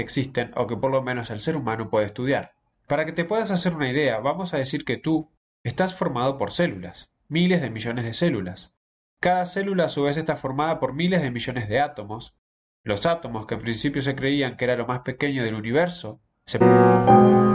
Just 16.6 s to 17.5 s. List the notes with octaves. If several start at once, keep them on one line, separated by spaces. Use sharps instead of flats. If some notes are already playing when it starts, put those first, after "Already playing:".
Already playing: A#2 F#3 B3
B2 G#3 C4 G5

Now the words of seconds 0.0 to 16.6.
existen o que por lo menos el ser humano puede estudiar. Para que te puedas hacer una idea, vamos a decir que tú estás formado por células, miles de millones de células. Cada célula a su vez está formada por miles de millones de átomos, Los átomos, que en principio se creían que era lo más pequeño del universo, se